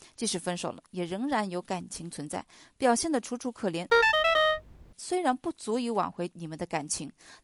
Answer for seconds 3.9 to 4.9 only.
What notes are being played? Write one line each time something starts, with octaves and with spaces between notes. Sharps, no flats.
A#4
A5
D#5
E5
D#5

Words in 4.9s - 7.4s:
虽然不足以挽回你们的感情，